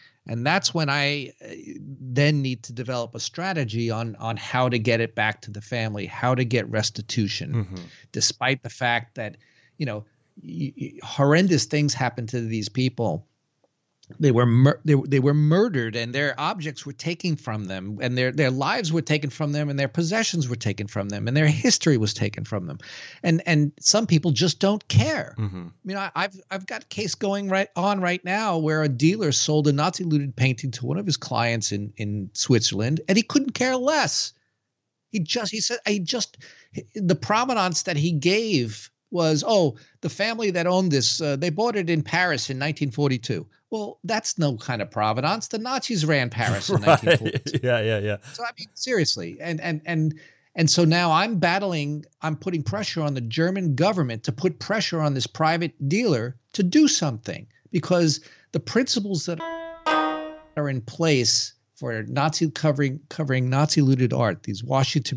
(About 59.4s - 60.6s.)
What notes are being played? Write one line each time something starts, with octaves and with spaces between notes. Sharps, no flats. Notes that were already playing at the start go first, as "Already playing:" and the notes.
Already playing: E4
D#3 F#3 B3 D#4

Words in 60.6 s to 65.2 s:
are in place for Nazi covering covering Nazi looted art, these Washington